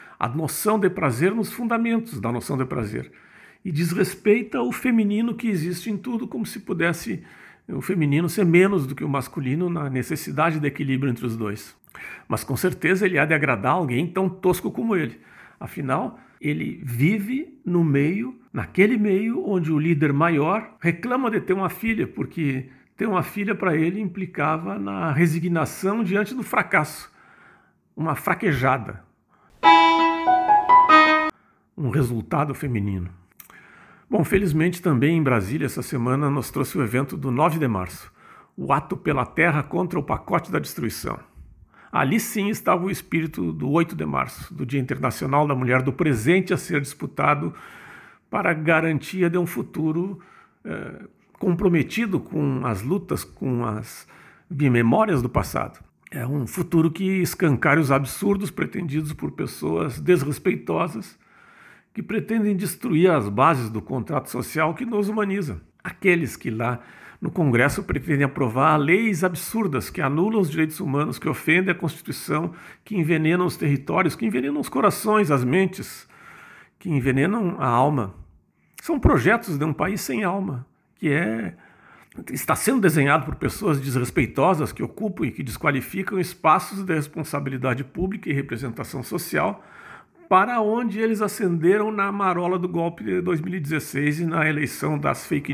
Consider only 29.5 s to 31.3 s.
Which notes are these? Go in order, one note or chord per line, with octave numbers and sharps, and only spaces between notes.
E4 G#5
F#5
G#5
B5
D#4 D#6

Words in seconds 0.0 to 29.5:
a noção de prazer nos fundamentos da noção de prazer e desrespeita o feminino que existe em tudo, como se pudesse o feminino ser menos do que o masculino na necessidade de equilíbrio entre os dois. Mas com certeza ele há de agradar alguém tão tosco como ele. Afinal, ele vive no meio, naquele meio onde o líder maior reclama de ter uma filha, porque ter uma filha para ele implicava na resignação diante do fracasso, uma fraquejada,